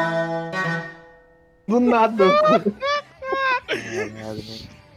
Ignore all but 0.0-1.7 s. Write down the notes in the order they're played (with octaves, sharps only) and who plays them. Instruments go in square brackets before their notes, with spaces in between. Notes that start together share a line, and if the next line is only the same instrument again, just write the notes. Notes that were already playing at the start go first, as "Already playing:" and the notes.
Already playing: [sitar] E3 [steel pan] E4
[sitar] F#3
E3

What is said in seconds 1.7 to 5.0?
do nada. pô. Caralho, mano.